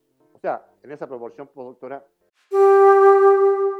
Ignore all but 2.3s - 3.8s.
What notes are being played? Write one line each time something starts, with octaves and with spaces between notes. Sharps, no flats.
G4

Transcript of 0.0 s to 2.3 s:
O sea, en esa proporción, doctora,